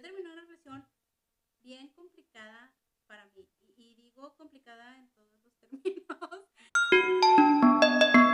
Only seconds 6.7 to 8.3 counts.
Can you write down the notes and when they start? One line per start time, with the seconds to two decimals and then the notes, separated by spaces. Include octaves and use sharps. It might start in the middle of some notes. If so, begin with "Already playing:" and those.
6.75 F6
6.92 F#4
7.23 A5
7.38 D4
7.63 B3
7.82 D#5
8.01 D#5
8.15 B3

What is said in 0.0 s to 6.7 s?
terminé una relación bien complicada para mí. Y, digo complicada en todos los términos,